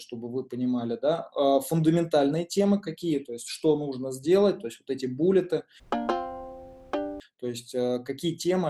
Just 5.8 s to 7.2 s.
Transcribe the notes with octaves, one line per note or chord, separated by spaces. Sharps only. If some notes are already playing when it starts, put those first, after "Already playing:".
A#3 D4
C4 F4
D4 G4